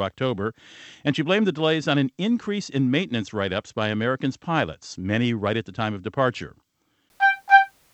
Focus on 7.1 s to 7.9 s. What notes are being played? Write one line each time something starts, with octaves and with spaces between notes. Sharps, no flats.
G5
G5